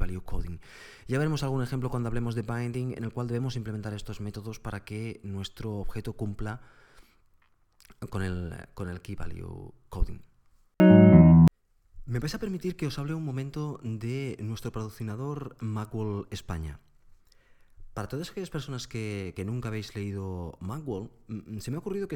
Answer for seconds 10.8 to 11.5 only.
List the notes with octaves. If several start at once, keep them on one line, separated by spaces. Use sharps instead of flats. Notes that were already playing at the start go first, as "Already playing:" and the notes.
Already playing: F#3 D#4
G#2
E2